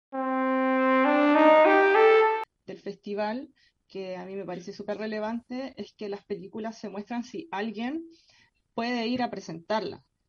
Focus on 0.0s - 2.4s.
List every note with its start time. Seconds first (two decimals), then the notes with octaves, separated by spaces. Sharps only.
0.14 C4
1.05 D4
1.35 D#4
1.65 G4
1.95 A4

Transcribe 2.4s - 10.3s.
del festival, que a mí me parece súper relevante, es que las películas se muestran si alguien puede ir a presentarla,